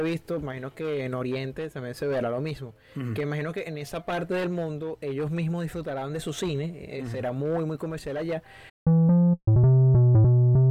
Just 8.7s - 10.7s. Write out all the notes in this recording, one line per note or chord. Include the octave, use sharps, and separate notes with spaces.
E3
F3
A2
B2
C3
B2
A2
B2
C3